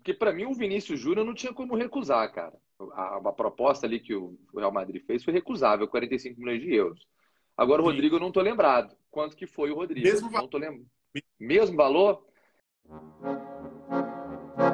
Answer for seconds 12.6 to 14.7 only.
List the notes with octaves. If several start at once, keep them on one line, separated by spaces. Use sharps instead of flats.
D#2
C#3 F3 A#3 C#4
D#2
C#3 F3 A#3 C#4
D#2
C#3 F3 A#3 C#4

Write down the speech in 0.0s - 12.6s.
Porque para mim o Vinícius Júnior não tinha como recusar, cara. A, a, proposta ali que o Real Madrid fez foi recusável, 45 milhões de euros. Agora o Sim. Rodrigo eu não tô lembrado. Quanto que foi o Rodrigo? Mesmo não tô lembrado. Mesmo valor?